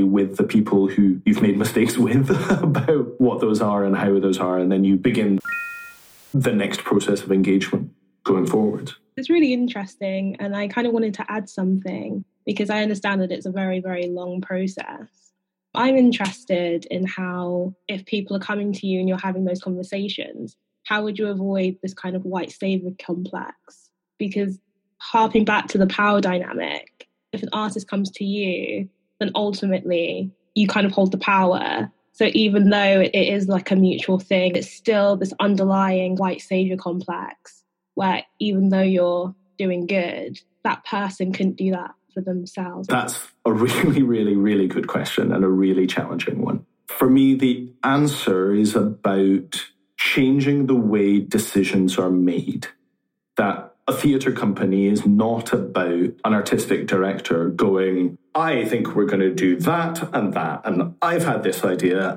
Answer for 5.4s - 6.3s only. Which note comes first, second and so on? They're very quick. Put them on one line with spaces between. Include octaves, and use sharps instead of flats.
F6 A#6 D#7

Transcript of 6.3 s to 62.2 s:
the next process of engagement going forward. It's really interesting, and I kind of wanted to add something because I understand that it's a very, very long process. I'm interested in how, if people are coming to you and you're having those conversations, how would you avoid this kind of white savior complex? Because harping back to the power dynamic, if an artist comes to you, then ultimately you kind of hold the power. So even though it is like a mutual thing, it's still this underlying white savior complex where even though you're doing good, that person couldn't do that for themselves? That's a really, really, really good question and a really challenging one. For me, the answer is about changing the way decisions are made. That a theatre company is not about an artistic director going, I think we're going to do that and that. And I've had this idea